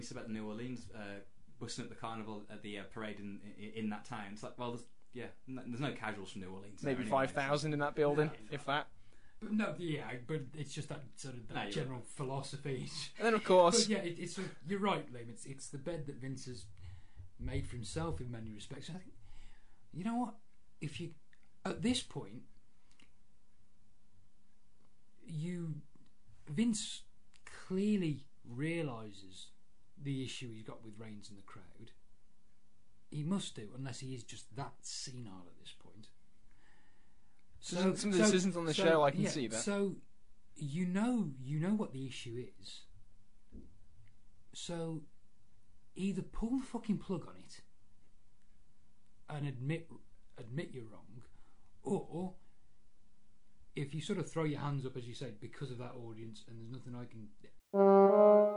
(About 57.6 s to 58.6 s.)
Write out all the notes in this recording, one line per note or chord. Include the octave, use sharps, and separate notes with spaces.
G3
G#3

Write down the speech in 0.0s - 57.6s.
We said about the New Orleans uh, busting up the carnival at the uh, parade in, in in that town. It's like, well, there's, yeah, no, there's no casuals from New Orleans. Maybe five thousand in that building, if that. But no, yeah, but it's just that sort of that No, you're general philosophy. And then of But course, yeah, it, it's you're right, Liam. It's it's the bed that Vince has made for himself in many respects. I think, you know what? If you at this point, you Vince clearly realizes the issue he's got with Reigns and the crowd. He must do, unless he is just that senile at this point. Some- some of the decisions on the show, I can see that. So you know, you know what the issue is. So either pull the fucking plug on it and admit admit you're wrong, or if you sort of throw your hands up as you say because of that audience and there's nothing I can